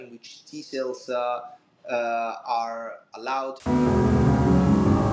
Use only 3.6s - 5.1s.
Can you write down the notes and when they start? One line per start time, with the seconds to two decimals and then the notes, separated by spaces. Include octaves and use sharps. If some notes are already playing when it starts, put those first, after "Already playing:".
3.66 D2 B3
3.86 E1
4.06 D2
4.25 C#3
4.46 F#3 C#4
4.66 G#2
4.86 A1